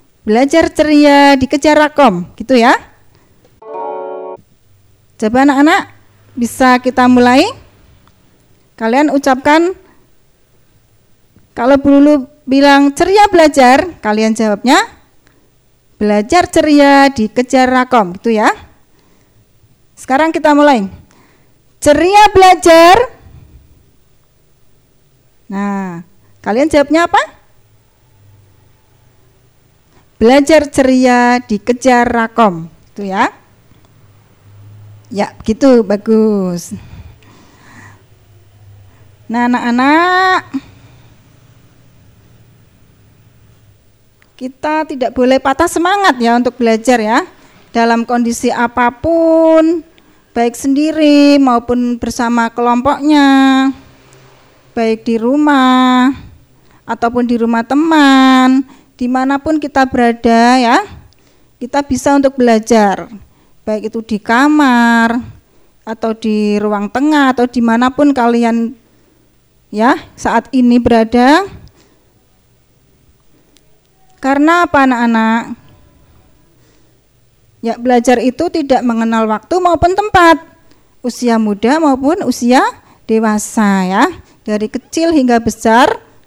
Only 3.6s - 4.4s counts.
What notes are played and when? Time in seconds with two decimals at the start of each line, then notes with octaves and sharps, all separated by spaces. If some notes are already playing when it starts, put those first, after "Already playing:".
3.62 A3
3.68 D4
3.74 F#3
3.80 C#4